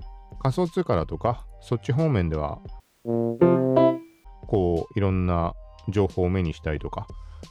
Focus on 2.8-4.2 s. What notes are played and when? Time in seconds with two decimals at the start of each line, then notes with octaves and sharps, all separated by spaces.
3.06 A#2
3.41 C3 F3
3.76 E4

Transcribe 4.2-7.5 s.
こう、いろんな情報を目にしたりとか、